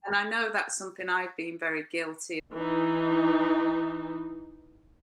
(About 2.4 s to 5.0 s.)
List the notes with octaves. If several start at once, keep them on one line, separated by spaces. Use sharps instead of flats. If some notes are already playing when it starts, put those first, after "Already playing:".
E3 D#4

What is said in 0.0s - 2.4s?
And I know that's something I've been very guilty